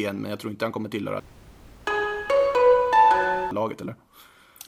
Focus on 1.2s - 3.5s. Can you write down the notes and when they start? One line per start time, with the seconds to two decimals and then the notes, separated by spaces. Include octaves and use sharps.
1.87 G#4
2.30 C#5
2.55 B4
2.93 A5
3.11 F#3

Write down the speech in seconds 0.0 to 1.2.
igen, men jag tror inte han kommer tillhöra